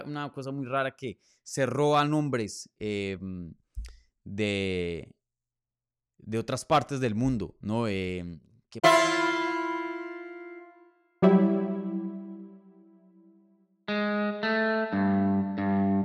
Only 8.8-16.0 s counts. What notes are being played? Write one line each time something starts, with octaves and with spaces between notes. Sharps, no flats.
E4 F4 E5
F#3 G3 E4
G#3
A3
G2
G2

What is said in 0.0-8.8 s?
una, cosa muy rara que se roba nombres de, de otras partes del mundo, ¿no? ¿Qué